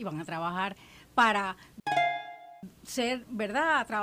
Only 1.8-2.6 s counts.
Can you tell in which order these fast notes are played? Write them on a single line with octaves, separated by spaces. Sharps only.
G#5 F#5 F5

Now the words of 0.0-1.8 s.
van a trabajar para